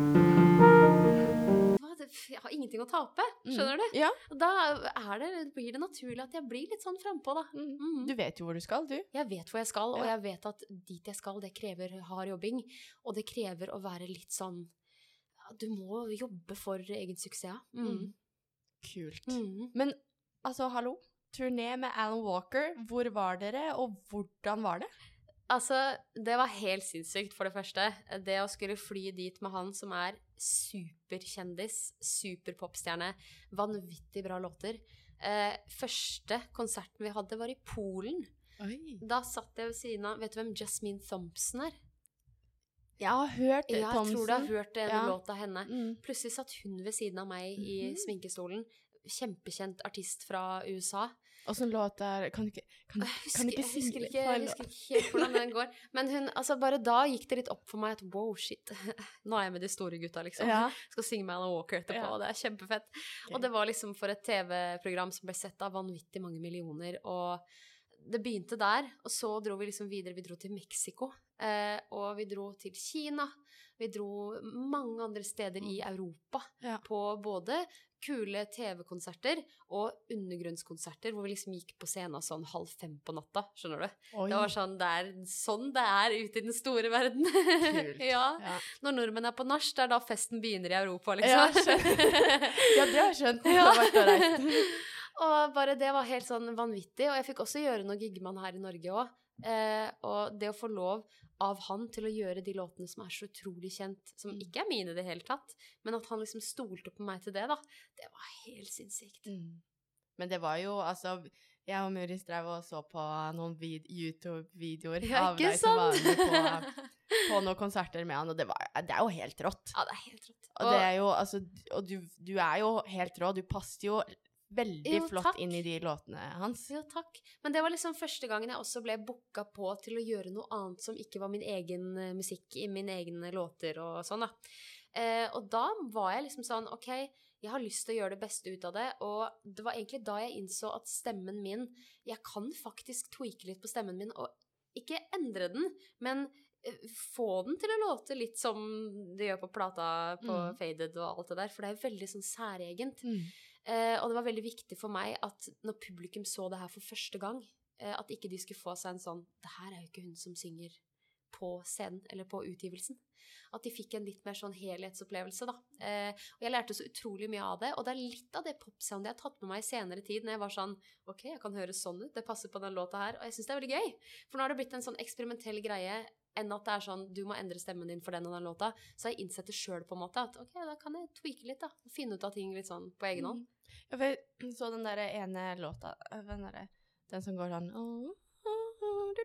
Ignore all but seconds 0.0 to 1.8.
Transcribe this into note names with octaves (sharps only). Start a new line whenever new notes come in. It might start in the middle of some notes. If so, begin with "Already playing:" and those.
Already playing: D3
F3
F3
F3 A#4
D#4
A#3
A#3
G3